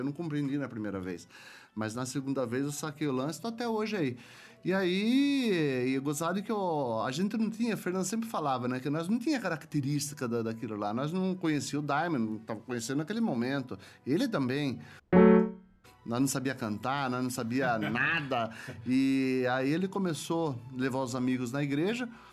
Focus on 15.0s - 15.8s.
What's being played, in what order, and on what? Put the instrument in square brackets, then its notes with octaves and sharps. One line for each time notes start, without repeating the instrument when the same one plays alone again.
[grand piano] F#3 A3